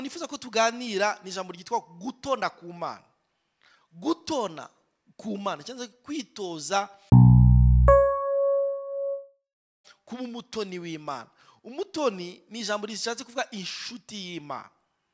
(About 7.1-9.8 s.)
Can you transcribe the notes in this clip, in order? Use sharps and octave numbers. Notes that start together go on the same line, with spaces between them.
B1
C#5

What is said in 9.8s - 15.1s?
kuba umutoni w'imana. Umutoni ni ijambo rishatse kuvuga inshuti y'imana.